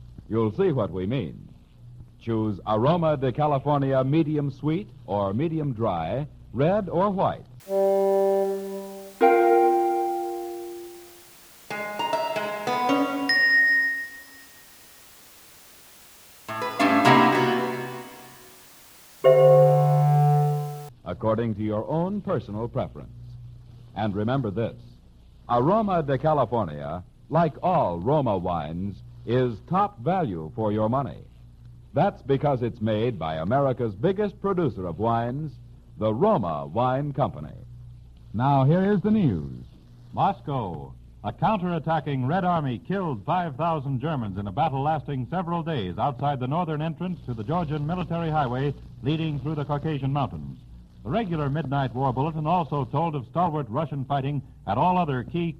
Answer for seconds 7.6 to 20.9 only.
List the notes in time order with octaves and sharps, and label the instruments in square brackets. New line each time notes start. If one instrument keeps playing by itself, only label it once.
[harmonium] G3
[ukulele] F4 A#4 F5 G5
[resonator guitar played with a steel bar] G#3
A#5
E5
G#3
B3
C#4
[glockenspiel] A#6
[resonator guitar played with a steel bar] A2
B4
A2 G3 A3 C#4 D4 F5
C3 A#3 E4 G4 D#5 F#5
B3 F#4
[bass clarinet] D3 [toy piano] G4 C5 E5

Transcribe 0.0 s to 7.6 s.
You'll see what we mean. Choose Aroma de California medium sweet or medium dry, red or white,